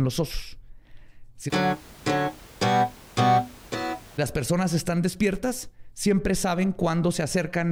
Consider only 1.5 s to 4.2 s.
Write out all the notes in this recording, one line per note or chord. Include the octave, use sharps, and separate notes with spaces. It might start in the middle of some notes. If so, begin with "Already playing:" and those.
D3 F#3 C#4
D3 F#3 C#4
B2 G3 B3 F#4
B2 G3 B3 F#4
F#3 B3 E4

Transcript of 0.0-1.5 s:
los osos. Si